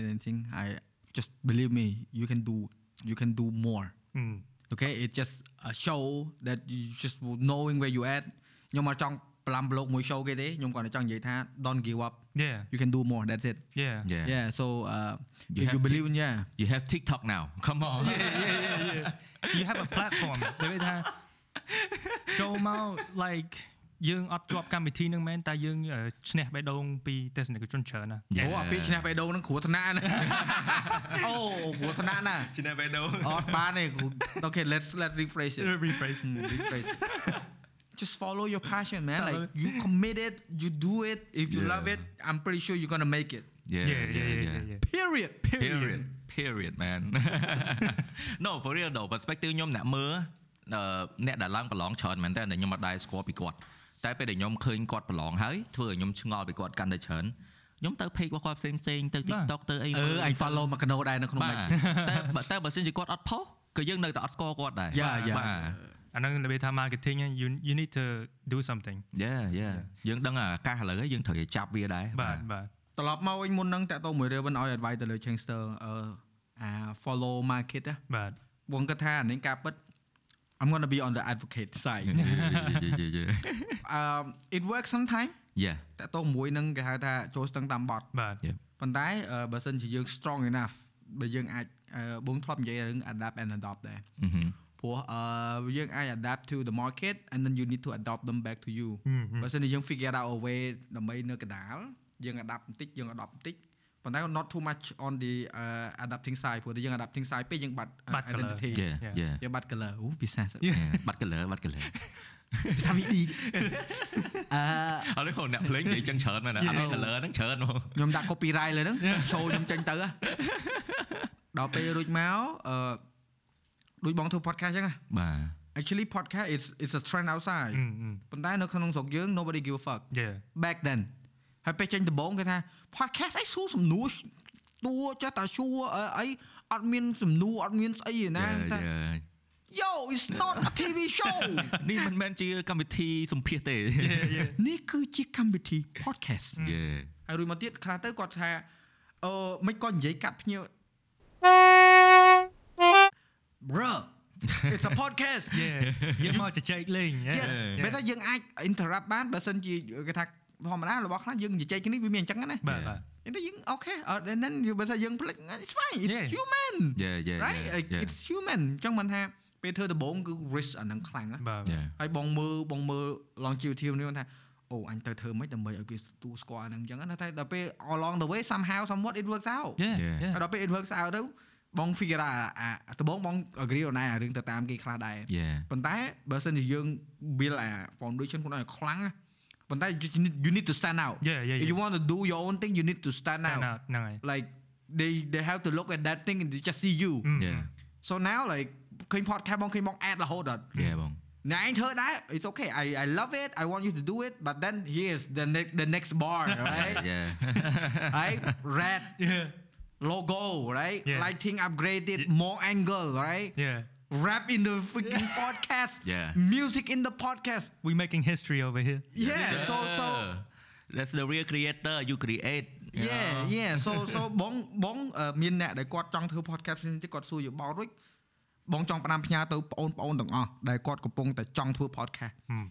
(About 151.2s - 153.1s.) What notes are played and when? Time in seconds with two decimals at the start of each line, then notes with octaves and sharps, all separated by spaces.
151.45 F#4
152.80 F4
152.92 G4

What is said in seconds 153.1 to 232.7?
bro it's a podcast យេ យើងមកជជែកលេង yes បែរតែយើងអាច interrupt បានបើសិនជា គេថាធម្មតារបស់ខ្លះយើងនិយាយគ្នាវាមានអញ្ចឹងណាបាទ បាទអញ្ចឹងយើងអូខេអត់ហ្នឹងបើថាយើងភ្លេច it's fine it's Yeah. human yeah yeah right yeah, Like, yeah. it's human អញ្ចឹងមិនថា ពេលធ្វើដំបូងគឺ risk អាហ្នឹងខ្លាំងណាបាទ yeah ហើយបងមើលបងមើល longevity នេះគាត់ថា អូអញទៅធ្វើមិនដើម្បីឲ្យគេទទួលស្គាល់អាហ្នឹងអញ្ចឹងណាតែដល់ពេល along the way somehow somewhat it works out yeah Yeah. yeah ហើយដល់ពេល it works out ទៅ បង figure out អាអាដំបូងបង agree អូនឯងអារឿងទៅតាមគេខ្លះដែរ yeah ប៉ុន្តែ បើសិនជាយើង build អា foundation ខ្លួនឯងខ្លាំងណា ប៉ុន្តែ you need, you need to stand out Yeah, yeah, if yeah. you want to do your own thing you need to stand, stand out out ហ្នឹងហើយ like they they have to look at that thing and they just see you yeah so now like ឃើញ podcast បងឃើញបង add រហូតអត់ yeah បង ណែឯងធ្វើដែរ it's okay I I love it I want you to do it but then here's the next the next bar right yeah right red yeah logo right Yeah. lighting upgraded Yeah. more angle right yeah rap in the freaking podcast Yeah. music in the podcast we making history over here yeah so so that's the real creator you create you yeah know? yeah so so បង បងអឺមានអ្នកដែលគាត់ចង់ធ្វើ podcast ផ្សេងទៀតគាត់សួរយោបល់រួច បងចង់ផ្ដាំផ្ញើទៅបងប្អូនទាំងអស់ដែលគាត់កំពុងតែចង់ធ្វើ podcast